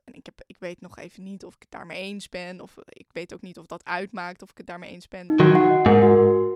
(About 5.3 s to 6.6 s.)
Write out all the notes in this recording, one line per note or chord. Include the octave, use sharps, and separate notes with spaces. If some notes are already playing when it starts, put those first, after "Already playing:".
Already playing: D#4
D#3 F#3 F#4
F#5
D#5
G#2 A#4
F#4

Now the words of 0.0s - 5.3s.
En ik, heb, ik weet nog even niet of ik het daarmee eens ben. Of ik weet ook niet of dat uitmaakt of ik het daarmee eens ben.